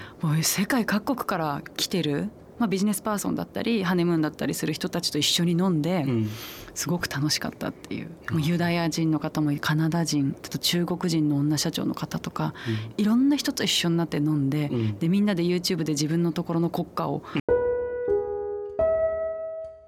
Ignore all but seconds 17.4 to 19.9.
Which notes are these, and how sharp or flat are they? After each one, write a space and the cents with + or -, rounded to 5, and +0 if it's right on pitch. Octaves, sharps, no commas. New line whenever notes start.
B4 -20
G#4 -20
E5 -40